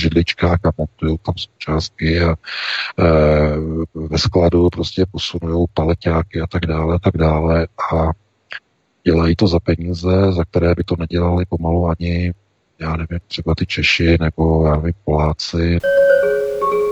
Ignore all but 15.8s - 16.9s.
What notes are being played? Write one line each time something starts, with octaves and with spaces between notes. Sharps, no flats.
C#5
C#5
C5
G#4
G4
G#4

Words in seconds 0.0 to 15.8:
židličkách a montují tam součástky a e, ve skladu prostě posunují paleťáky a tak dále a tak dále a dělají to za peníze, za které by to nedělali pomalu ani, já nevím, třeba ty Češi nebo já nevím, Poláci